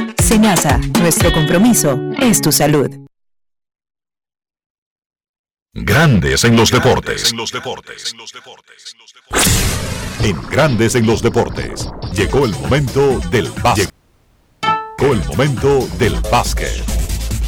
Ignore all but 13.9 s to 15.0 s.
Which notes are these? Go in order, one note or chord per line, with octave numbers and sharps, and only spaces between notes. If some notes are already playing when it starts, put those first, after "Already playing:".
A4